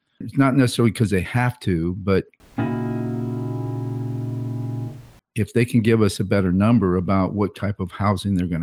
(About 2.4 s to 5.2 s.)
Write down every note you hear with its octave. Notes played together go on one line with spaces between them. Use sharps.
A#2 C#3 A#3 D#4 E4 F#4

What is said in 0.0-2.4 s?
it's not necessarily because they have to, but